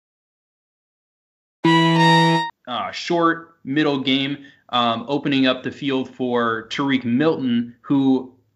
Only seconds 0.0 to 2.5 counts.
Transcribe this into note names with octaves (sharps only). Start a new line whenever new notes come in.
E3 B5
A#5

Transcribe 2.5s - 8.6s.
uh, short middle game, um, opening up the field for Tarique Milton, who